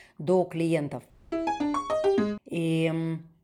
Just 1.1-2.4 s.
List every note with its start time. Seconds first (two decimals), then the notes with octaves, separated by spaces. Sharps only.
1.32 E4
1.47 G#5
1.60 D4
1.74 C#6
1.90 D#5
2.04 G4
2.18 G#3